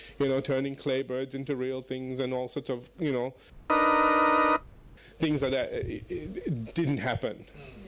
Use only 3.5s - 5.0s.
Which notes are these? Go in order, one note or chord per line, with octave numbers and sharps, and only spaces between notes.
D4 D#4 A#4 B4 D#5